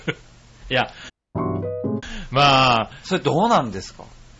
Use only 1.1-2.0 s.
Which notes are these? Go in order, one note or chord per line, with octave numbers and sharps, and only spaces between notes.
B1 G2 E3 F#4 C6 C#6
B4 D#5
A2 C3 G#3